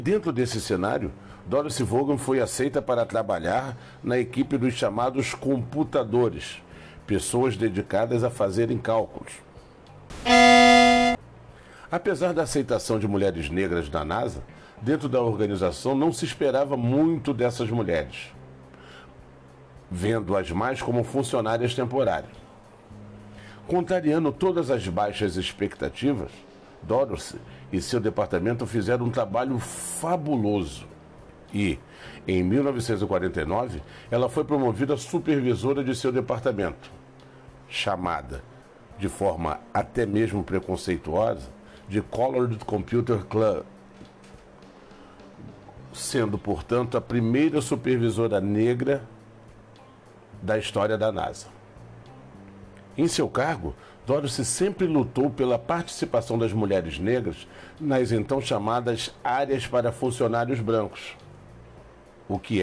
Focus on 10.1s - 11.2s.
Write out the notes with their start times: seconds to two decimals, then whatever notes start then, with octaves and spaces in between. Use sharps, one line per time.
10.26 B3 F5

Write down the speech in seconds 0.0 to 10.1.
dentro desse cenário, Dorothy Vaughan foi aceita para trabalhar na equipe dos chamados computadores, pessoas dedicadas a fazerem cálculos.